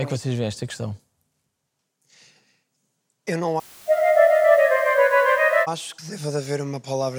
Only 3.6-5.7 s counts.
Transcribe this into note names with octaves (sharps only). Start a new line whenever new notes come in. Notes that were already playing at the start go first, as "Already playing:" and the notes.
D#5 F5
E5
D#5 F5
D5 E5
D#5 F5
D5 E5
C#5 D#5
C5 D5
C5 D5
B4 C#5
B4 C#5
C5 D5
C#5 D#5
D5 E5